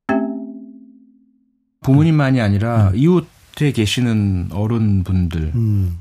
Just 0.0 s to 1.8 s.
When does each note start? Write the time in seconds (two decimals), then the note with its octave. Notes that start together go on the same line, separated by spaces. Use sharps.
0.09 A3 C4 C#4 G4 E5 G5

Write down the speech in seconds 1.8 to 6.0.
부모님만이 아니라 음. 이웃에 계시는 어른분들 음.